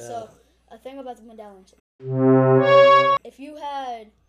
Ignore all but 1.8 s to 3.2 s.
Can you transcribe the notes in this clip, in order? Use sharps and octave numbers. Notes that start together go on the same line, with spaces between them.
C3
C#5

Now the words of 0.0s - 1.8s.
so a thing about the medallions.